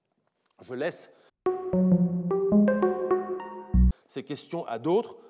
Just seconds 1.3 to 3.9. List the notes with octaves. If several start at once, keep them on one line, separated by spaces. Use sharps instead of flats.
F#4
F#3
F3
G4
G#3
C5
F#4
F#4
A#5
B1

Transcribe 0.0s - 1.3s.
Je laisse